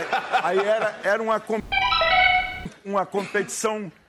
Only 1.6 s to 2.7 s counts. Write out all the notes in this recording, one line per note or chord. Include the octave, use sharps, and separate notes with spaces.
G5
B5
E6
E5
F#5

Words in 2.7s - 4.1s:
uma competição